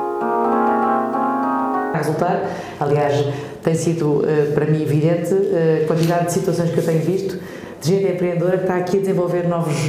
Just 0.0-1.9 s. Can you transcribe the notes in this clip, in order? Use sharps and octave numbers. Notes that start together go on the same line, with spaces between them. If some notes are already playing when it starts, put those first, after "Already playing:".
Already playing: C#3 F4 G#4 A#4
A#3 D#4
C4
C#4
C3
C4
C4 C#4
D#4
C#3
F#4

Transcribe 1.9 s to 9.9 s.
a resultar. Aliás, tem sido uh, para mim evidente uh, a quantidade de situações que eu tenho visto de gente empreendedora que está aqui a desenvolver novos,